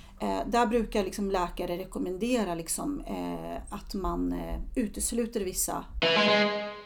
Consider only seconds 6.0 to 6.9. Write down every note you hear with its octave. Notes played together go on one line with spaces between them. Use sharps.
E3
G#3
G#3